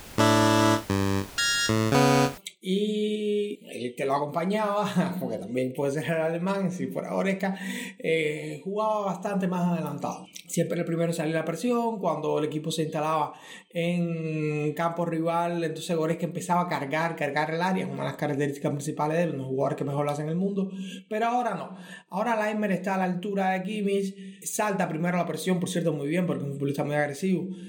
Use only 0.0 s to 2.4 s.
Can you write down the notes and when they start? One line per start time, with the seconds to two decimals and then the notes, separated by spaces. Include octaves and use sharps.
0.18 A2 D4 E4
0.90 G2
1.38 F6 G#6 A#6
1.69 A2
1.92 C#3 B3